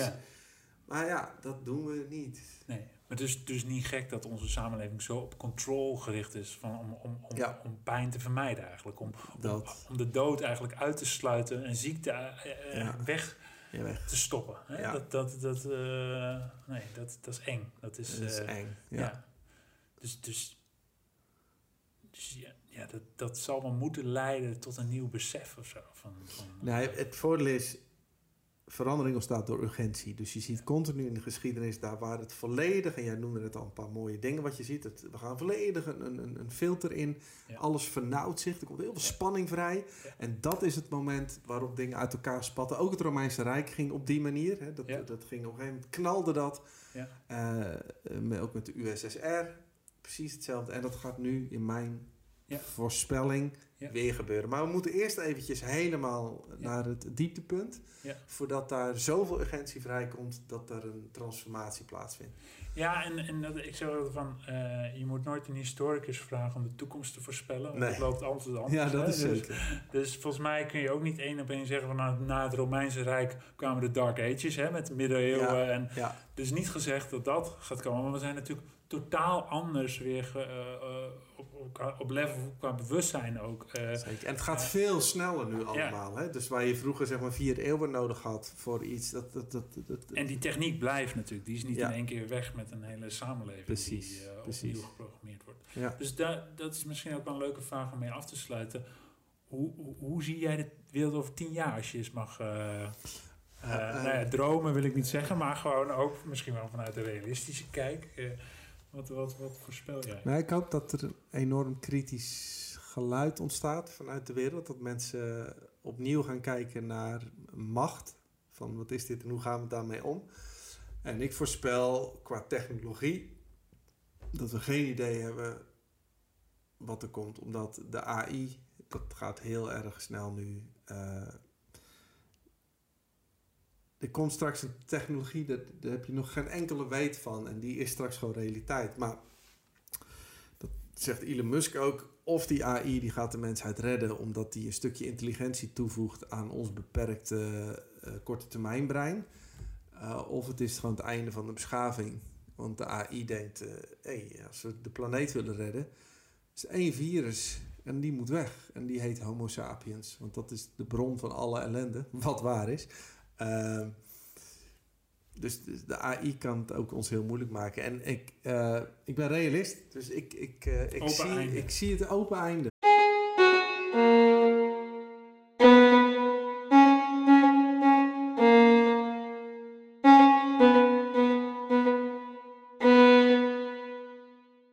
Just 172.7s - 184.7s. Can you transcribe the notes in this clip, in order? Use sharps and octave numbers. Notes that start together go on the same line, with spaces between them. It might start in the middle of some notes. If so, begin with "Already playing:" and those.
G#4
F#4
A#3
B3
C#4
C#4
C#4
A#3
C#4
B3
B3
B3
B3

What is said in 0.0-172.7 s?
Ja. Maar ja, dat doen we niet. Nee, het is dus niet gek dat onze samenleving zo op control gericht is van, om, om, om, Ja. om pijn te vermijden eigenlijk. Om, om, om de dood eigenlijk uit te sluiten en ziekte eh, eh, Ja. weg Ja, weg. te stoppen. Hè? Ja. Dat, dat, dat, eh, nee, dat, dat is eng. Dat is, Dat is eng. ja. Ja. Dus, dus, dus ja, ja dat, dat zal wel moeten leiden tot een nieuw besef of zo. Van, van, Nee, het voordeel is, verandering ontstaat door urgentie. Dus je ziet continu in de geschiedenis daar waar het volledig, en jij noemde het al een paar mooie dingen wat je ziet, het, we gaan volledig een, een, een filter in, Ja. alles vernauwt zich, er komt heel veel spanning vrij. Ja. En dat is het moment waarop dingen uit elkaar spatten. Ook het Romeinse Rijk ging op die manier. Hè. Dat, Ja. dat ging op een gegeven moment, knalde dat. Eh, met- ook met de USSR, precies hetzelfde. En dat gaat nu in mijn voorspelling Ja. weer gebeuren. Maar we moeten eerst eventjes helemaal Ja. naar het dieptepunt. Ja. Voordat daar zoveel urgentie vrijkomt dat er een transformatie plaatsvindt. Ja, en, en dat, ik zeg altijd van, eh, je moet nooit een historicus vragen om de toekomst te voorspellen. Want Nee. het loopt altijd anders. Ja, dat hè. is dus, zeker. dus volgens mij kun je ook niet één op één zeggen van nou, na het Romeinse Rijk kwamen de Dark Ages hè, met de middeleeuwen. Ja. En dus niet gezegd dat dat gaat komen. Maar we zijn natuurlijk totaal anders weer eh, eh, op, op, op level qua bewustzijn ook. Eh, zeker. En het gaat veel sneller nu allemaal. Hè? Dus waar je vroeger zeg maar vier eeuwen nodig had voor iets. Dat, dat, dat, dat, En die techniek blijft natuurlijk. Die is niet in één keer weg met een hele samenleving Precies, die eh, opnieuw geprogrammeerd wordt. Dus da, dat is misschien ook wel een leuke vraag om mee af te sluiten. Hoe, hoe, hoe zie jij de wereld over tien jaar als je eens mag... eh, nou ja, dromen wil ik niet zeggen, maar gewoon ook misschien wel vanuit een realistische kijk. wat, wat, wat voorspel jij? Nou, ik hoop dat er een enorm kritisch geluid ontstaat vanuit de wereld. Dat mensen opnieuw gaan kijken naar macht. Van wat is dit en hoe gaan we daarmee om? En ik voorspel qua technologie dat we geen idee hebben wat er komt. Omdat de AI, dat gaat heel erg snel nu. eh, er komt straks een technologie, daar, daar heb je nog geen enkele weet van. En die is straks gewoon realiteit. Maar dat zegt Elon Musk ook. Of die AI die gaat de mensheid redden omdat die een stukje intelligentie toevoegt aan ons beperkte eh, korte termijn brein. Eh, of het is gewoon het einde van de beschaving. Want de AI denkt, eh hey, als we de planeet willen redden, is één virus en die moet weg. En die heet Homo sapiens. Want dat is de bron van alle ellende, wat waar is. Dus de AI kan het ook ons heel moeilijk maken. En ik, eh, ik ben realist, dus ik, ik, eh, ik, Open zie, einde. ik zie het open einde.